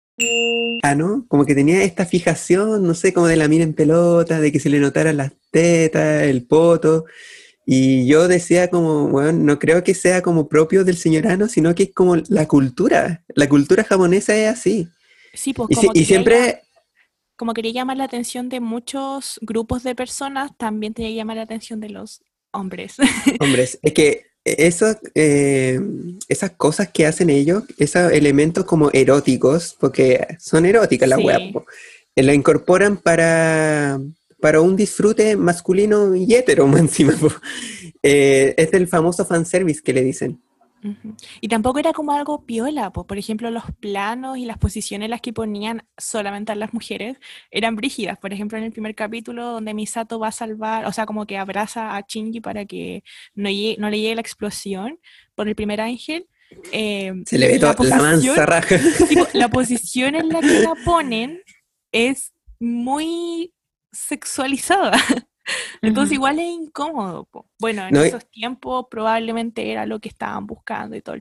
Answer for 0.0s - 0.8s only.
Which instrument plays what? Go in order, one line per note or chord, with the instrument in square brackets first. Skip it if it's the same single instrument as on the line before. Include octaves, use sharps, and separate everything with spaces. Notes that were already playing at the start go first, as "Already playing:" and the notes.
[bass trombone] A#3 [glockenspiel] E7 F7